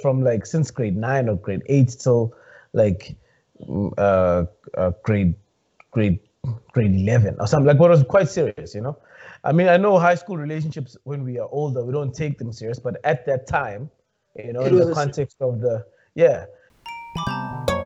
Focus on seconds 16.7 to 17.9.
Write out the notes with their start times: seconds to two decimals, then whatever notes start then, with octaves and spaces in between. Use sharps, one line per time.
16.86 A#5 D7
17.15 E3 G#5 B5 D6
17.27 C3 G3 B3 A5 A#5 G6
17.51 B2 D3
17.68 F2 F#3 A#3 C#5